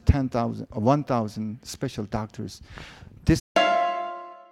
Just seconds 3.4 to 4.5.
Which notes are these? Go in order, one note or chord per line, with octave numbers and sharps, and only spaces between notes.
F4 C#5 E5 F5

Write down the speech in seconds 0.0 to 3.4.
10,000, 1,000 special doctors. This